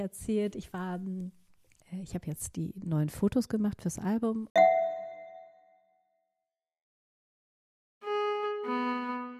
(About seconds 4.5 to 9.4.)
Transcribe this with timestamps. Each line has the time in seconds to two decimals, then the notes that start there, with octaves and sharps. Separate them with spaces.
4.56 E5 F#5
8.04 G#4
8.65 B3